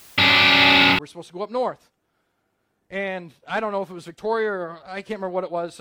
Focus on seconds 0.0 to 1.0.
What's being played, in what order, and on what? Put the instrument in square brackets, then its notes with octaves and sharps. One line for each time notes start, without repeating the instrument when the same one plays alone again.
[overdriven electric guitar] F#2 D4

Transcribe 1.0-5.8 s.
We're supposed to go up north. And I don't know if it was Victoria or I can't remember what it was.